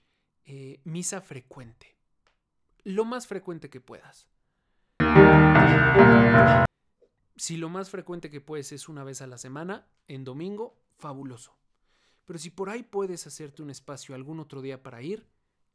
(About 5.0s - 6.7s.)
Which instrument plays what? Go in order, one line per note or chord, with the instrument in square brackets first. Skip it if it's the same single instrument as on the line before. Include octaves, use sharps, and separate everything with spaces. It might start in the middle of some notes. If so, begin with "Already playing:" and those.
Already playing: [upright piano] D#2
D#3 G3
C2
A#2 G3
F1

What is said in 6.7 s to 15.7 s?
Si lo más frecuente que puedes es una vez a la semana, en domingo, fabuloso. Pero si por ahí puedes hacerte un espacio algún otro día para ir,